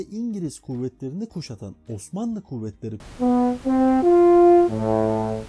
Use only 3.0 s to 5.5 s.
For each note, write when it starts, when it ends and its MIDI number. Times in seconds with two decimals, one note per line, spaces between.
3.20 3.52 59
3.66 4.02 60
4.03 4.64 65
4.69 5.41 45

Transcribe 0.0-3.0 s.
İngiliz kuvvetlerini kuşatan Osmanlı kuvvetleri